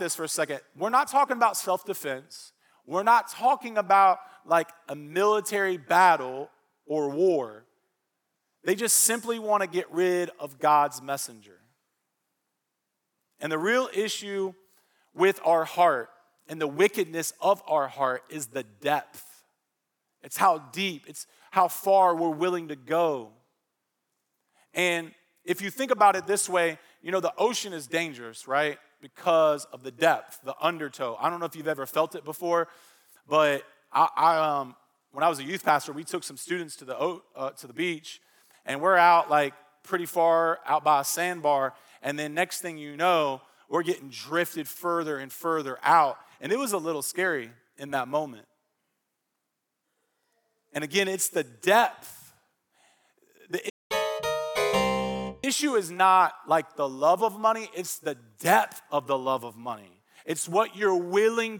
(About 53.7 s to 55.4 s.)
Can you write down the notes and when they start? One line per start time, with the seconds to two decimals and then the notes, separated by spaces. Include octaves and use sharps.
53.91 A4 C#5 D#5 G#5 A5 B5
54.23 A#4 D#5
54.56 G#4 B4 C5 D5 E5 F#5
54.73 C2 C4 C5 D5 A#5 C6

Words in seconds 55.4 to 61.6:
issue is not like the love of money, it's the depth of the love of money. It's what you're willing